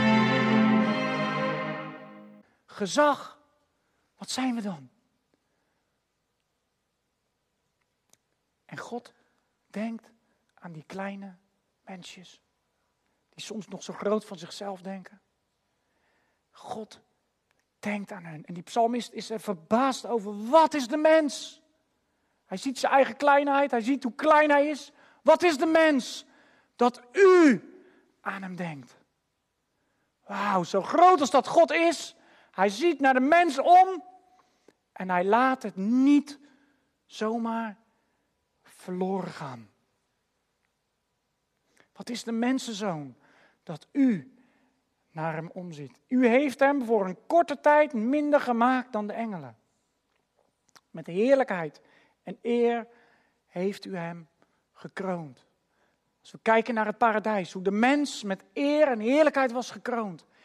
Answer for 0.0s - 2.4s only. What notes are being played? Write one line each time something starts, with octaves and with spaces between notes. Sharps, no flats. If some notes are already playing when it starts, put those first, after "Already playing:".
Already playing: C3 F#3 A3 C4 A4
D#3 G#3 C4 C5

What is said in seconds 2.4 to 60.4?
gezag, wat zijn we dan? En God denkt aan die kleine mensjes, die soms nog zo groot van zichzelf denken. God denkt aan hen. En die psalmist is er verbaasd over, wat is de mens? Hij ziet zijn eigen kleinheid, hij ziet hoe klein hij is. Wat is de mens? dat u aan hem denkt. Wauw, zo groot als dat God is, hij ziet naar de mens om en hij laat het niet zomaar verloren gaan. Wat is de mensenzoon dat u naar hem omziet? U heeft hem voor een korte tijd minder gemaakt dan de engelen. Met heerlijkheid en eer heeft u hem gekroond. Als we kijken naar het paradijs, hoe de mens met eer en heerlijkheid was gekroond.